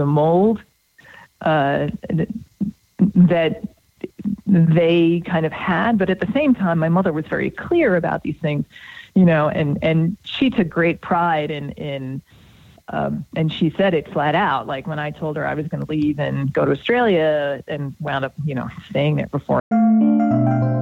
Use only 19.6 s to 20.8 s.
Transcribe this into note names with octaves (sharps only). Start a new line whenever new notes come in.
A3 F5
D4
F5
B2 E5
G5
F5
B2 C5